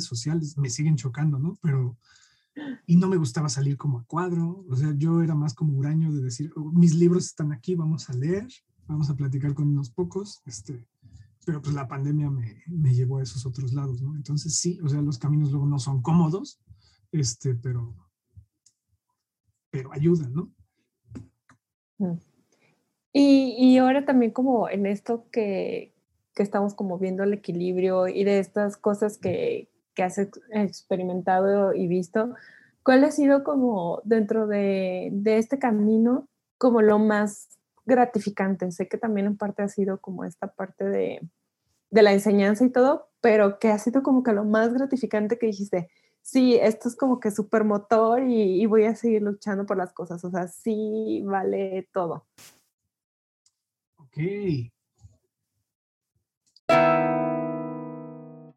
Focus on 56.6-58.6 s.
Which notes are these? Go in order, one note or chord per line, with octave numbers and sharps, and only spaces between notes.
D#3 B3 E4 E5